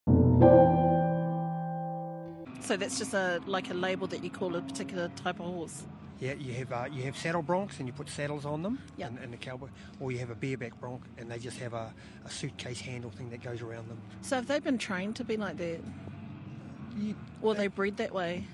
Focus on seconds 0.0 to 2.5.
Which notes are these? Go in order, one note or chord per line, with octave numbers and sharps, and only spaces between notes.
F1 B2
E3 C5 D5 G5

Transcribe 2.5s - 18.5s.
So that's just a like a label that you call a particular type of horse. Yeah, you have uh, you have saddle broncs and you put saddles on them, Yeah. and, and the cowboy, or you have a bareback bronc and they just have a, a suitcase handle thing that goes around them. So have they been trained to be like that? You, Or they bred that way?